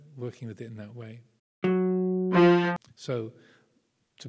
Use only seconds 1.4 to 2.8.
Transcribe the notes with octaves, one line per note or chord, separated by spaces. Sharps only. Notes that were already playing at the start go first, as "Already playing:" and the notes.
F#3
F3